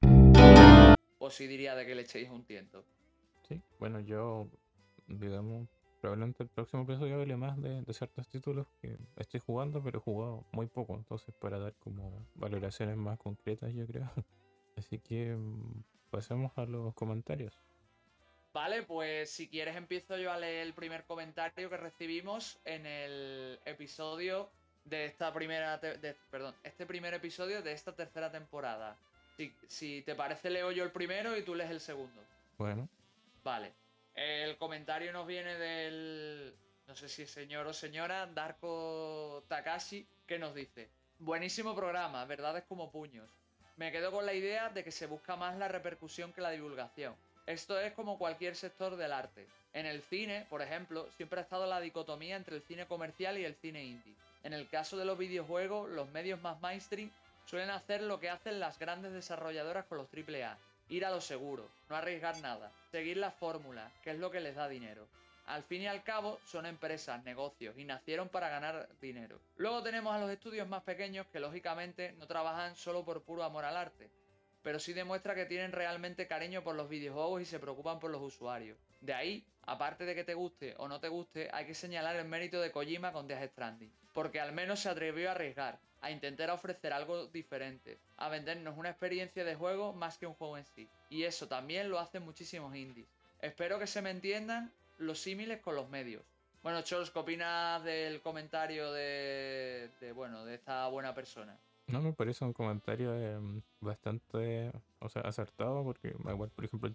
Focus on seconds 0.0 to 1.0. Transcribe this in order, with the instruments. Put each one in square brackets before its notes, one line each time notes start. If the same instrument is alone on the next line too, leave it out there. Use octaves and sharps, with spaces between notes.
[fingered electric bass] C2
[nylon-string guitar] G3 B3 [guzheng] G#3 D4
[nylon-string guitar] G#2 A3 [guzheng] D4 D#4 F4